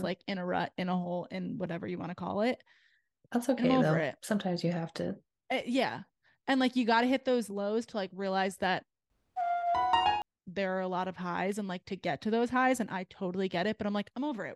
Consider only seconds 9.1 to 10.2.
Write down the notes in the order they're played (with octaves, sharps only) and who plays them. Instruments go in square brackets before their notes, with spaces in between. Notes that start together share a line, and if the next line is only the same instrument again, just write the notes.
[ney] F#5
F5
F5
[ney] F#5 [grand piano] B5
[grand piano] A#5
G#5